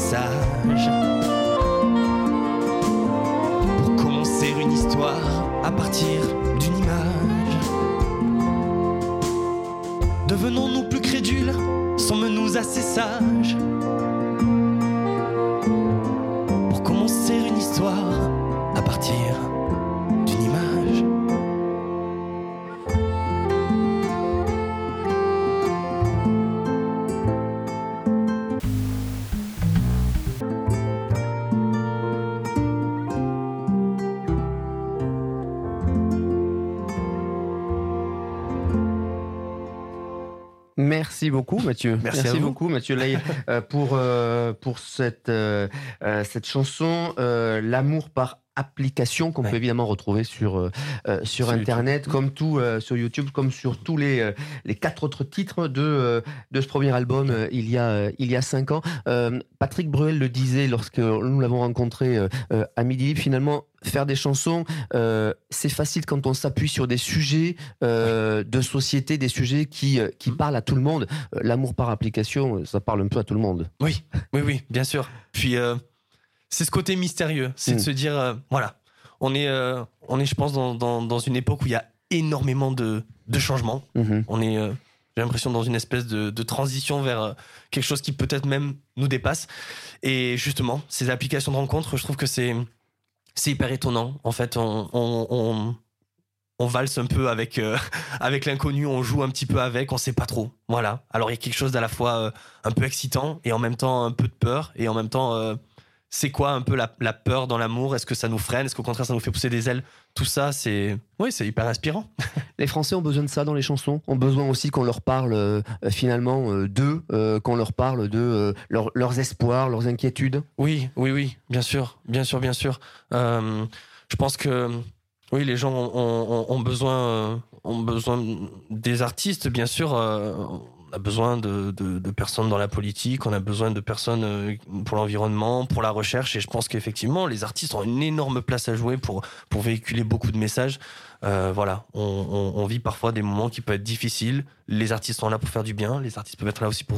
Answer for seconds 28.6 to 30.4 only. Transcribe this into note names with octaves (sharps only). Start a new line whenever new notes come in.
G#1
G#3
G#2 E3
B1 B3
D#4
C3